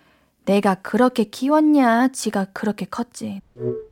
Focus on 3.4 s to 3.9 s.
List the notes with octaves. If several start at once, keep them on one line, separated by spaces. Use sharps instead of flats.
B2 A4